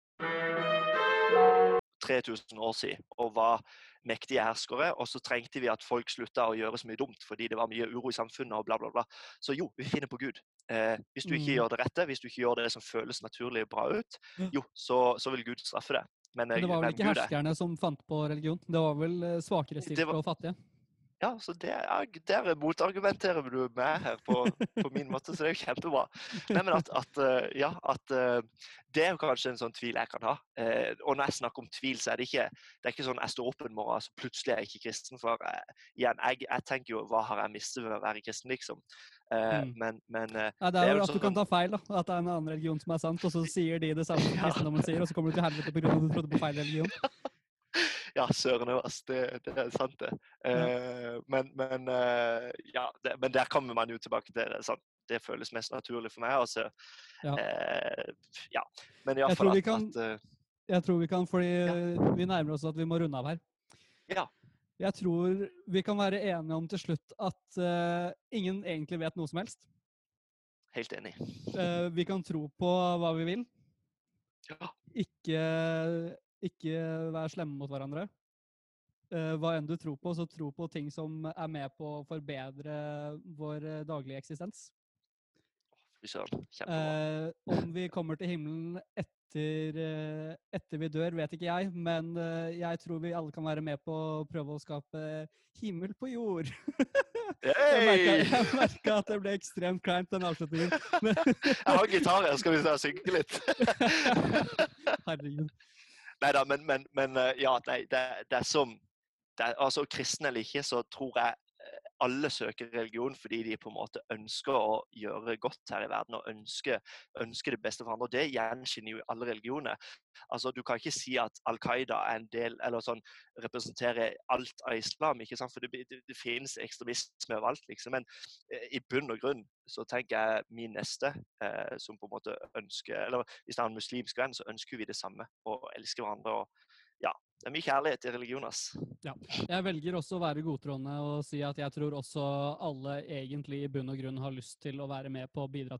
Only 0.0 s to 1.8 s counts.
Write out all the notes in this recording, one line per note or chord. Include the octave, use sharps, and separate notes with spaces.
E3
D#5
A4 C5
F#3 A#4 F#5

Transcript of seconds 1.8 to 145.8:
3000 år siden og var mektige herskere, og så trengte vi at folk slutta å gjøre så mye dumt fordi det var mye uro i samfunnet og bla, bla, bla. Så jo, vi finner på Gud. Eh, hvis du ikke Mm. gjør det rette, hvis du ikke gjør det som føles naturlig og bra ut, jo, så, så vil Gud straffe det. Men, Men eh, det var vel ikke er- herskerne som fant på religion? Det var vel svakere stilte og fattige? Ja, så det er, der motargumenterer du med her på, på min måte, så det er jo kjempebra. Nei, men at, at, eh, ja, at eh, Det er jo kanskje en sånn tvil jeg kan ha. Eh, Og når jeg snakker om tvil, så er det ikke det er ikke sånn jeg står opp en morgen så plutselig er jeg ikke kristen. For igjen, jeg, jeg tenker jo hva har jeg mistet ved å være kristen, liksom. Mm. Men, men Nei, det Det er er jo at du kan sånn- ta feil, da. At det er en annen religion som er sant, og så sier de det samme som kristendommen sier, og så kommer du til helvete pga. at du trodde på feil religion. Ja, søren òg, ass. Det, det er sant, det. Eh, men, men, eh, ja, det, men der kommer man jo tilbake til det. Sant? Det føles mest naturlig for meg. Altså. Ja. Eh, ja. Men iallfall at, kan- at uh, Jeg tror vi kan, fordi vi nærmer oss at vi må runde av her. Ja. Jeg tror vi kan være enige om til slutt at uh, ingen egentlig vet noe som helst. Helt enig. Uh, vi kan tro på hva vi vil. Ja. Ikke, ikke være slemme mot hverandre. Eh, hva enn du tror på, så tro på ting som er med på å forbedre vår eh, daglige eksistens. Kjempebra. Eh, om vi kommer til himmelen etter, etter vi dør, vet ikke jeg, men jeg tror vi alle kan være med på å prøve å skape himmel på jord. Hey! jeg merka at det ble ekstremt kleint, den avslutningen. Jeg har gitar her, skal vi synge litt? herregud. Nei da, men, men, men eh, ja, nei, det, det som det altså Kristen eller ikke, så tror jeg alle søker religion fordi de på en måte ønsker å gjøre godt her i verden og ønsker, ønsker det beste for andre. og Det gjenkjenner jo alle religioner. Altså, Du kan ikke si at Al Qaida er en del, eller sånn, representerer alt av islam. ikke sant? For det, det, det finnes ekstremisme overalt. liksom, Men eh, i bunn og grunn så tenker jeg min neste, eh, som på en måte ønsker, eller hvis det er en muslimsk venn, så ønsker vi det samme. Å elske hverandre. og ja, Det er mye kjærlighet i religion. ass. Ja. Jeg velger også å være godtroende og si at jeg tror også alle egentlig i bunn og grunn har lyst til å være med på å bidra